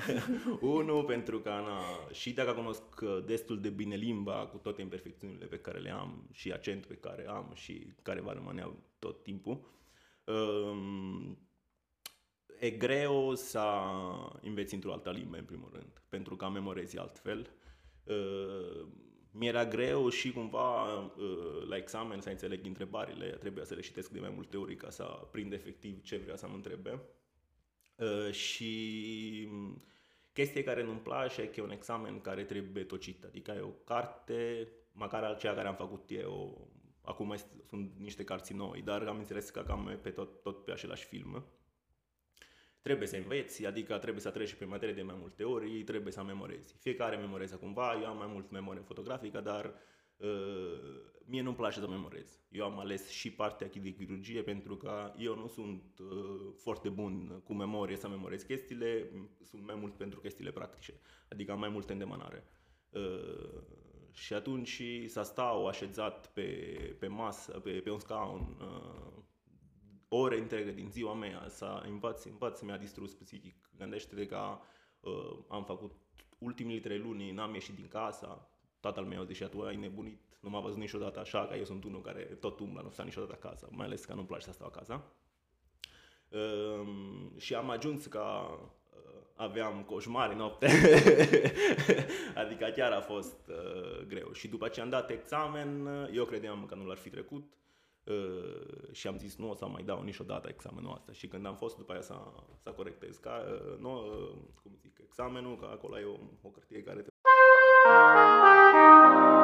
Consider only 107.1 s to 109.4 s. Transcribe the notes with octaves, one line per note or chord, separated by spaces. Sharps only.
C5
C5
D#3 A#3 A#4
G#4
G4
D#4
A#2 G3 C4 D#4